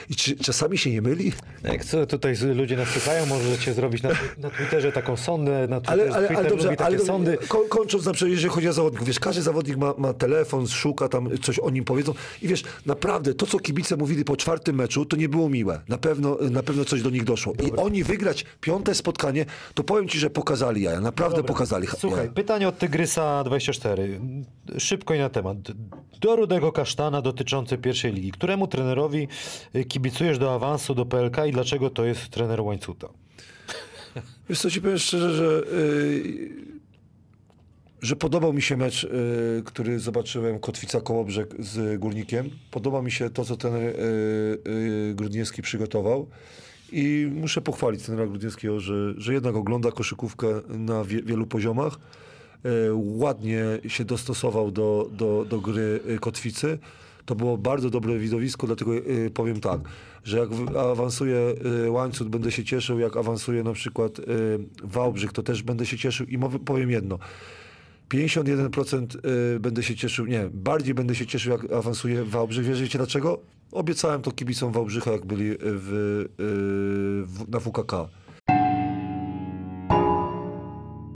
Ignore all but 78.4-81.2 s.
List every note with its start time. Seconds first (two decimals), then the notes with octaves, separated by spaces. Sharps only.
78.48 F#2 A#2 D3 G#3 D4 F#5
79.90 E2 A2 D3 F3 D4 G#4 G#5 B5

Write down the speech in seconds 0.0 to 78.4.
I czy czasami się nie myli? Jak co tutaj ludzie nas słuchają, możecie zrobić na, na Twitterze taką sondę, na Twitterze, Ale, ale, Twitter ale dobrze, lubi takie ale ko, kończąc na przykład, jeżeli chodzi o zawodników, wiesz, każdy zawodnik ma, ma telefon, szuka tam, coś o nim powiedzą i wiesz, naprawdę to, co kibice mówili po czwartym meczu, to nie było miłe. Na pewno, na pewno coś do nich doszło. I oni wygrać piąte spotkanie, to powiem ci, że pokazali jaja, naprawdę pokazali Słuchaj, jaja. pytanie od Tygrysa 24. Szybko i na temat. Do Rudego Kasztana dotyczące pierwszej ligi. Któremu trenerowi y, kibicujesz do awansu do PLK i dlaczego to jest trener Łańcuta? Wiesz co, ci powiem szczerze, że, yy, że podobał mi się mecz, yy, który zobaczyłem Kotwica Kołobrzeg z Górnikiem. Podoba mi się to, co ten yy, Grudniewski przygotował. I muszę pochwalić trenera Grudniewskiego, że, że jednak ogląda koszykówkę na wie, wielu poziomach. Yy, ładnie się dostosował do, do, do gry Kotwicy. To było bardzo dobre widowisko, dlatego yy, powiem tak, że jak awansuje yy, Łańcut, będę się cieszył, jak awansuje na przykład yy, Wałbrzych, to też będę się cieszył i powiem jedno. 51% y, będę się cieszył, nie, bardziej będę się cieszył, jak awansuje Wałbrzych. Wiecie dlaczego? Obiecałem to kibicom Wałbrzycha, jak byli w, y, w, na WKK.